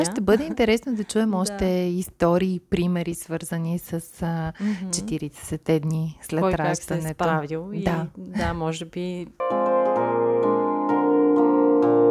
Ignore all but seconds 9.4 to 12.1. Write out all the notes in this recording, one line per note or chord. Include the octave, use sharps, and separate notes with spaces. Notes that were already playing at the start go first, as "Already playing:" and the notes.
Already playing: F4 C5 D5
F3 G#3 C4
C5
G#4
A#2 A#4
G#3 D4
D3 A#4
F3 A#3
A#2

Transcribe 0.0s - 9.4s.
Да, ще бъде интересно да чуем още да. истории, примери, свързани с а, 40-те дни след Кой раждането. Как се е справил. Да. И, да, може би